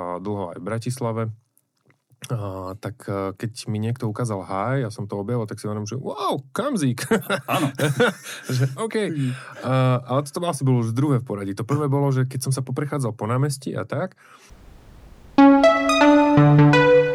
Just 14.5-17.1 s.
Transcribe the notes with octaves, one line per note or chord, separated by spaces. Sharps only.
C#4
E5
D#6
D4
D3
D3
B4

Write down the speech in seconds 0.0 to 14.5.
dlho aj v Bratislave, a, tak keď mi niekto ukázal haj, ja som to objavil, tak si hovorím, že wow, kamzík. Áno. že, OK. A, ale to asi bolo už druhé v poradí. To prvé bolo, že keď som sa poprechádzal po námestí a tak,